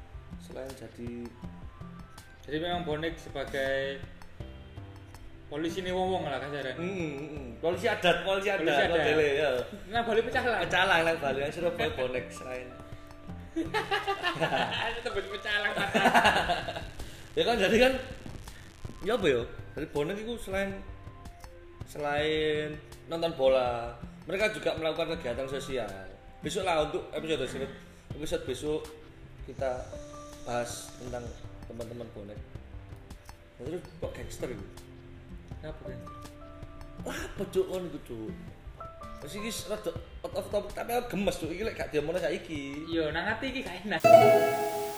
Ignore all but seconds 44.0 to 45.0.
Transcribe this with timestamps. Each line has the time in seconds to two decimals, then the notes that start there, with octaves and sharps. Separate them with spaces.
44.04 E5
44.13 F#5
44.22 G#4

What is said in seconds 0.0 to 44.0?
Selain jadi Jadi memang bonek sebagai polisi nih wong lah kasaran. hmm, hmm, hmm. polisi adat. Polisi adat. Polisi adat. ya? Nah, boleh pecah lah. pecah lah yang Bali yang Surabaya bonek selain. Tebet pecah lah. ya kan jadi kan ya apa ya? Dari bonek itu selain selain nonton bola mereka juga melakukan kegiatan sosial. Besok lah untuk episode episode, episode besok kita bahas tentang teman-teman bonek. Nah, terus kok gangster itu? Apa kan? lah apa cuk? Kon itu cuk. Masih ini rada out of topic tapi aku gemes cuk. Ini lek gak diomongno saiki. Yo, nang ati iki gak enak.